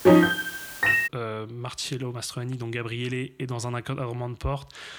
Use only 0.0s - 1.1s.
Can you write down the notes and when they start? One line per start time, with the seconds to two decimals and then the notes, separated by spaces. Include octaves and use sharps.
0.05 F3 C#4 D#4
0.23 G6
0.83 A#6 E7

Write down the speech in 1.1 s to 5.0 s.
Euh, Marcello Mastroianni, donc Gabriele, est dans un encadrement de porte.